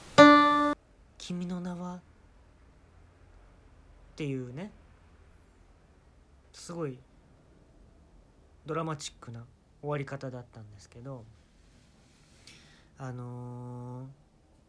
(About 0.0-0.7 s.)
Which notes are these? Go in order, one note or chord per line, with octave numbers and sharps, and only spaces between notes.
D4